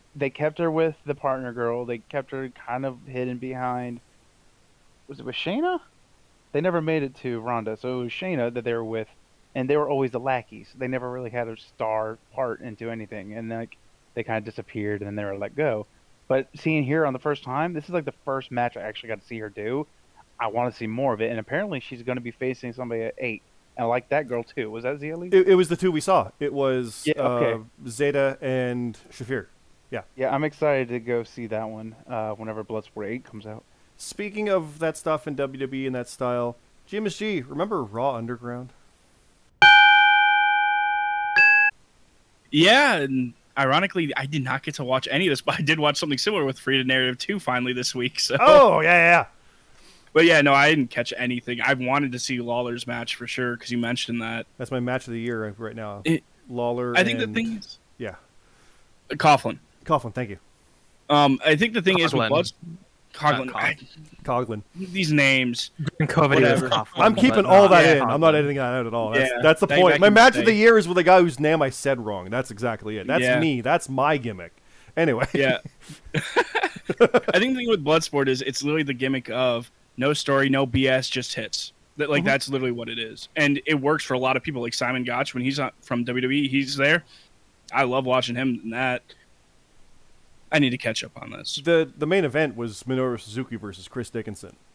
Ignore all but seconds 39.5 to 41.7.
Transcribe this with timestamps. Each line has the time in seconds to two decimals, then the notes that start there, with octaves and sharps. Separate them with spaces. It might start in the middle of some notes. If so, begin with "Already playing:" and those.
39.62 G#5 F#6 G6 D7 G7
41.36 G#6 E7